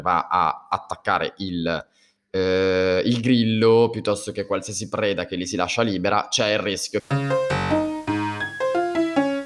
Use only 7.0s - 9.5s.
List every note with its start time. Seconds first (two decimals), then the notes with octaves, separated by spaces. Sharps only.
7.11 C#3
7.30 C5
7.50 F#1
7.71 D#4
8.07 G#2
8.40 G#6
8.60 C5
8.75 F4
8.95 E4
9.16 C#4